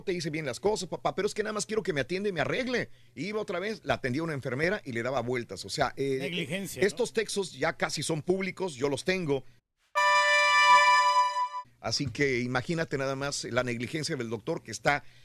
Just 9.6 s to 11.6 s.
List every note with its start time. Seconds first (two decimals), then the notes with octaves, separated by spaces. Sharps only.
9.97 D5 B5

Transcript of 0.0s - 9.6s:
te hice bien las cosas, papá, pero es que nada más quiero que me atienda y me arregle. Iba otra vez, la atendía una enfermera y le daba vueltas. O sea, eh, Negligencia, ¿no? estos textos ya casi son públicos, yo los tengo.